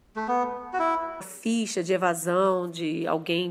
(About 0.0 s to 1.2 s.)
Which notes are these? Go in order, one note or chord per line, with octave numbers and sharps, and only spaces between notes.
A3
B3
F#4
E4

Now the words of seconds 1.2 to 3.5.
ficha de evasão de alguém